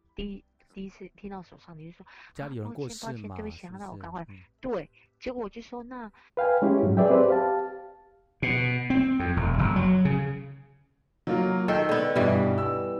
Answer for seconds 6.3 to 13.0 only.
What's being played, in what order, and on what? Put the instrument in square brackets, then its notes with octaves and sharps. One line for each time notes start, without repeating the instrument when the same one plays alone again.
[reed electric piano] B4 F5 G5 G#5
G#3 C#4 E4 G4
G#2 F#3
G#4 B4 D5 E5 G5
C4 G4 B4 C5 D5
G4 F5 A5
[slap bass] B2
C4
F2
E1
F#1
F#3
C#3
[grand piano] F#3 A#3 F4
[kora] D#3 A4 [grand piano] G5
[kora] D3 B3
[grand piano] G2 B2 [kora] E3 G3
[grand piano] E6